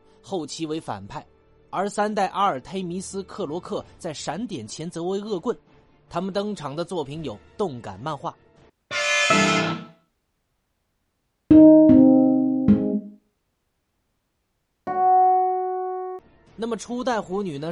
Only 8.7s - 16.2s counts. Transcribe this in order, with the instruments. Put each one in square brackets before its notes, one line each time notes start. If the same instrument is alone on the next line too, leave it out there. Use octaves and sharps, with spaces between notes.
[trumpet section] A3 B3 F4 [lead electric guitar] D5
[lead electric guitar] E3 A#3 [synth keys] G3 D4 A4 [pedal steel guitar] E5
[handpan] D#4
C4
G#3
[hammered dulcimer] F#4